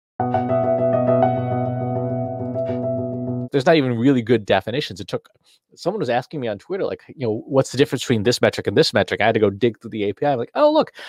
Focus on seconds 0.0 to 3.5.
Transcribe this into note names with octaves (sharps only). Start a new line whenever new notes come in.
B2 F#5
B2 F#5
B2 E5
B2 E5
B2 E5
B2 D#5
B2 E5
B2 F#5
B2
B2
B2
B2
B2
B2
B2
B2
B2 E5
B2
B2 E5
B2
B2
B2